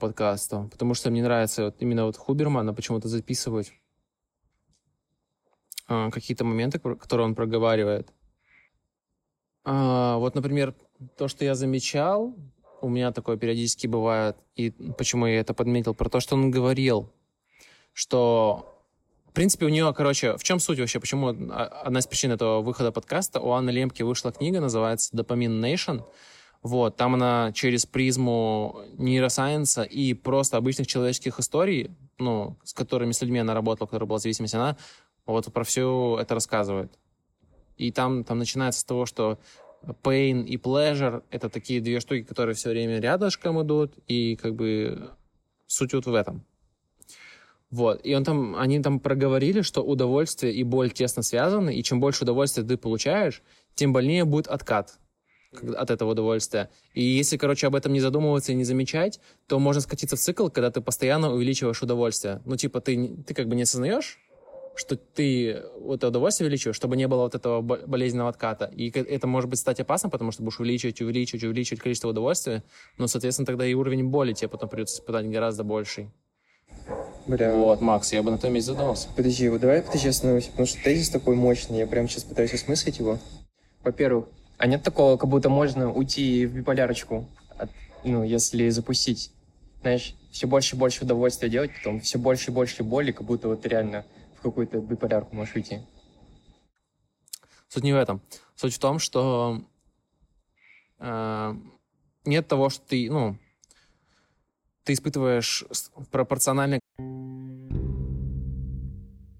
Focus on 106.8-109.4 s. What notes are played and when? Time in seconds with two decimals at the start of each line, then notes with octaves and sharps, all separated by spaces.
106.99 C3
107.71 F#1 C2